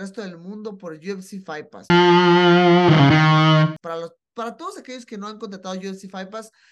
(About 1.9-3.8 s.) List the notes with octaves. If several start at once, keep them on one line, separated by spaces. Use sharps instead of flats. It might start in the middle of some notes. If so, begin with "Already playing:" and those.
Already playing: F3
D#3
C#3
D#3